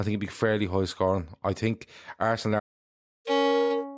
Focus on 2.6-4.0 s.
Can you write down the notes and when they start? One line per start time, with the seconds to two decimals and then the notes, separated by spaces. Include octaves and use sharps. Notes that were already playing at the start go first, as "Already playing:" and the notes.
3.27 C#4 A#4